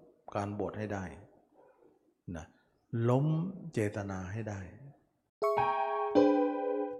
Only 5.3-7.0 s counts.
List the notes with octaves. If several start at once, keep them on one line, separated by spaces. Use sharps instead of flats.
G#4 E5 C#6
G5 G#5 A#5
D4 G#4 B4 C5 G5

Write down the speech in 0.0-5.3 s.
การบวชให้ได้นะล้มเจตนาให้ได้